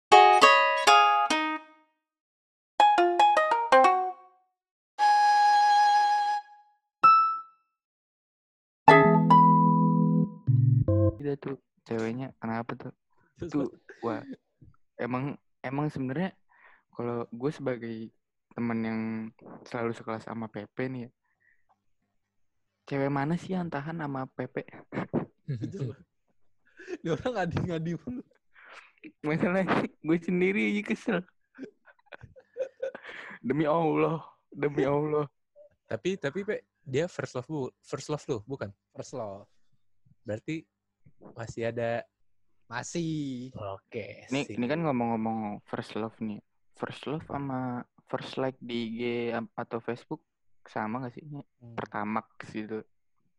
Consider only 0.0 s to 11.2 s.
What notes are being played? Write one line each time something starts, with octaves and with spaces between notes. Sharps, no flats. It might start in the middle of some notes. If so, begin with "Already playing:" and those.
F#4 G#4 D#5
C#5 D#5 B5
G#4 C#5 F5 D#6
D#4
G#5
F4
G#5
D#5
A#4
C4
F#4
G#5
E6
D#3 C#4 G#4 E5 A5
E3 G#3 B3
B5
A#2 C#3
G2 E4 C5